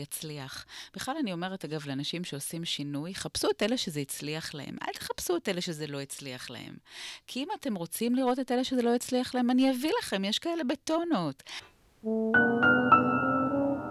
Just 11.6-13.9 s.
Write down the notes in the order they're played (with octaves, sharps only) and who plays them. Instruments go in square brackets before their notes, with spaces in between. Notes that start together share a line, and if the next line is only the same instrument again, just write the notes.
[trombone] A3
[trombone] A#3 [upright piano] F#6
[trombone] B3 [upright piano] F6
[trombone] B3 [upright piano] E6
[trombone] C4
C#4